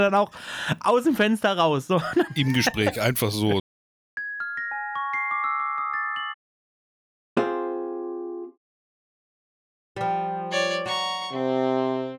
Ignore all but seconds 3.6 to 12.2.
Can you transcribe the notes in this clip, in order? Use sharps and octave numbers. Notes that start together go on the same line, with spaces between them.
G#6
F6
A#6
G#5
C#6
C7
D6
E6
D6
D#6
A6
F#7
C4 F4 G4 G#4 C5
F3 G3
C#5 D5
F#4 A#5 C#6
C3 C4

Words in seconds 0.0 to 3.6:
dann auch aus dem Fenster raus. So, im Gespräch, einfach so,